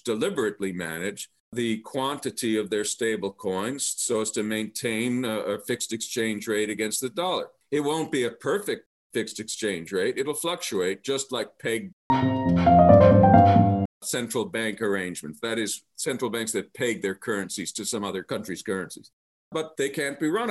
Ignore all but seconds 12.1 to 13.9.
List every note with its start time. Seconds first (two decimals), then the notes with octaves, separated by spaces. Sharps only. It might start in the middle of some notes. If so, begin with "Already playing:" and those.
Already playing: C3 A#5
12.22 C3
12.45 F2
12.66 F2 F5
12.79 D#5
12.89 G2 D5
13.01 C5
13.11 G2 C5
13.23 G5
13.34 G2 F5
13.56 G2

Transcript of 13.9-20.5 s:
central bank arrangements. That is, central banks that peg their currencies to some other country's currencies. But they can't be run